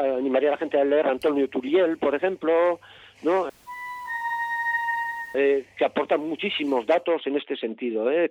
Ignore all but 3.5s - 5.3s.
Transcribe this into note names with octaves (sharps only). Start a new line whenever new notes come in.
B5
A#5 A#6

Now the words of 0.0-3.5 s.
Animaría a la gente a leer Antonio Turiel, por ejemplo, ¿no?